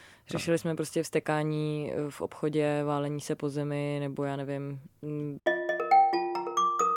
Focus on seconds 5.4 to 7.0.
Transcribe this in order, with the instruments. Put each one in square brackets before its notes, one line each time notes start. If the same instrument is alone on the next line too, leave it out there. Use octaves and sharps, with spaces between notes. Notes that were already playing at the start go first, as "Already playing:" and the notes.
[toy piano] F4 D#5
D#5
A#4
G5
F4 A5
A#5
A#4
D6
A#4 D#6